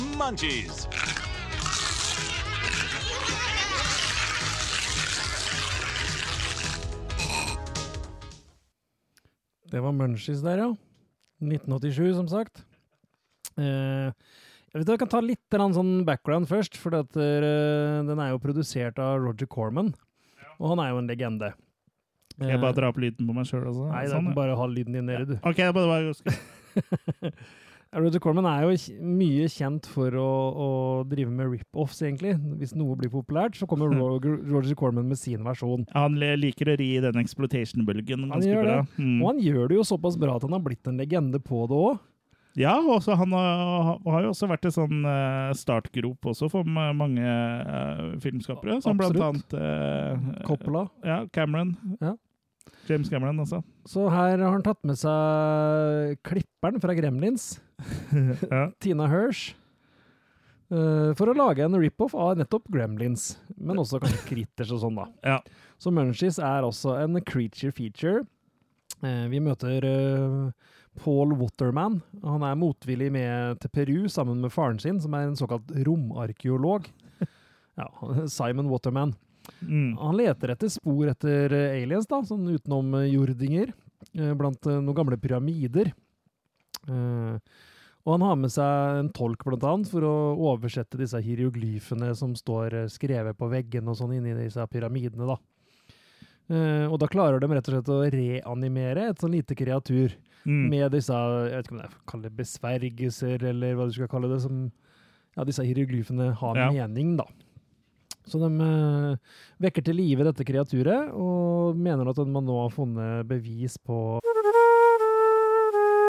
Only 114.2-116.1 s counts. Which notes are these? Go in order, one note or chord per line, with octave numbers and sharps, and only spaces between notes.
A#4
A4
G#4
A#4
A4
G#4